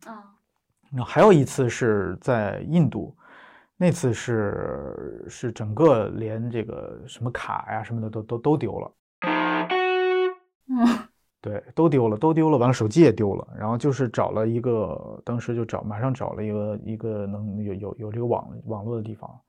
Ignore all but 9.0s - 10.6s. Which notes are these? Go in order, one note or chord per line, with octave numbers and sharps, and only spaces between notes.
F3 D#4
F#4 F#5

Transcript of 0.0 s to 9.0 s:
啊然后还有一次是在印度，那次是是整个连这个什么卡呀什么的都都都丢了。